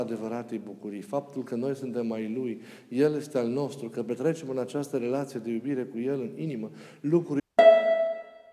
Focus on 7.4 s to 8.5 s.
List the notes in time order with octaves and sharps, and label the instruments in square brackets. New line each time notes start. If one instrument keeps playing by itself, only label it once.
[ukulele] E5